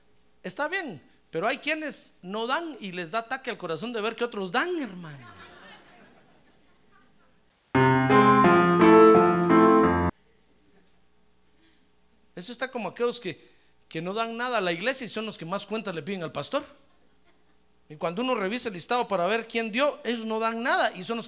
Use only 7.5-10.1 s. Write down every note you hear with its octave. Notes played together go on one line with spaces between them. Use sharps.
C3
G#3 C4
F3
A3 E4 A4
F3
A3 C4 E4
F2